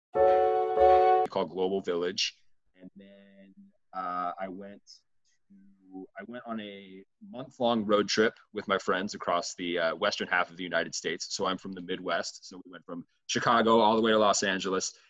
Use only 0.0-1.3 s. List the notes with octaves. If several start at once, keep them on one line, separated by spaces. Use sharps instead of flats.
F#4 A4 C#5
F#4 A4 C#5